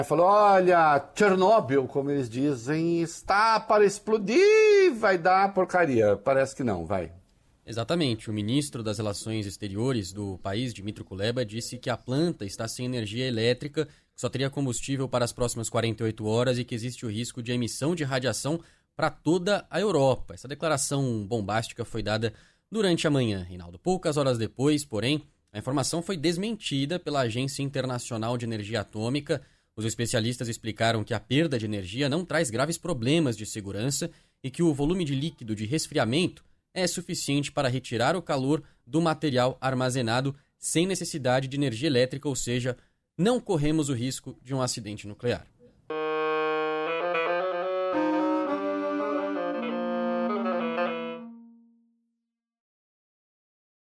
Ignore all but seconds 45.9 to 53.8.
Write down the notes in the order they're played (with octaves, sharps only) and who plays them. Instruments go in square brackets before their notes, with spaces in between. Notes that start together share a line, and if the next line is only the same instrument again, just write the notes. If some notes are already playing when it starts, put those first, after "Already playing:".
Already playing: [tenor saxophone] D#3
E3
F3
E3
F3
F#3
F3
F#3
[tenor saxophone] F3 [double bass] D#4
[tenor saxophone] F3
F#3
[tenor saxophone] G3 [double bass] D4
[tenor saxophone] G#3
F#3
G3
F3
[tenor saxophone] F3 [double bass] A#3
[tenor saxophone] E3
F3
G#3
G3
F#3
F3
E3
F3
E3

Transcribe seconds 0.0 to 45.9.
Falou: olha, Chernobyl, como eles dizem, está para explodir, vai dar porcaria. Parece que não, vai. Exatamente. O ministro das Relações Exteriores do país, Dmitry Kuleba, disse que a planta está sem energia elétrica, que só teria combustível para as próximas 48 horas e que existe o risco de emissão de radiação para toda a Europa. Essa declaração bombástica foi dada durante a manhã, Reinaldo. Poucas horas depois, porém, a informação foi desmentida pela Agência Internacional de Energia Atômica. Os especialistas explicaram que a perda de energia não traz graves problemas de segurança e que o volume de líquido de resfriamento é suficiente para retirar o calor do material armazenado sem necessidade de energia elétrica, ou seja, não corremos o risco de um acidente nuclear.